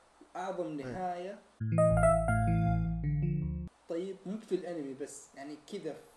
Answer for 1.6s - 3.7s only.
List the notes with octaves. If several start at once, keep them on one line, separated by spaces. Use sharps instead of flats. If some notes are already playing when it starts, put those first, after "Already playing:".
Already playing: A2
E3
D#5
A1
F5
E5
A1
A2 F5
E3
A1
A1
D3
F3
D2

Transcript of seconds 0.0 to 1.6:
أعظم نهاية